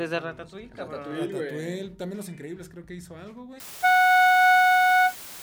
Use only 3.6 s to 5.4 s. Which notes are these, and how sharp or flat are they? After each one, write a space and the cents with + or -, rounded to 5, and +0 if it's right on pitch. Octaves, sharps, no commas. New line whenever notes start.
F#5 -10